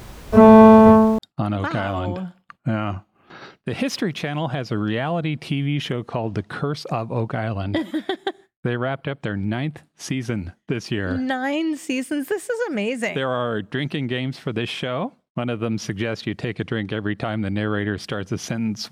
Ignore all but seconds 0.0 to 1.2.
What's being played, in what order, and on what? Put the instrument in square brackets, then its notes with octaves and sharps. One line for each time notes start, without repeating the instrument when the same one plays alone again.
[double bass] A3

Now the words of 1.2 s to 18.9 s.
on Oak Island. Yeah. The History Channel has a reality TV show called The Curse of Oak Island. they wrapped up their ninth season this year. Nine seasons. This is amazing. There are drinking games for this show. One of them suggests you take a drink every time the narrator starts a sentence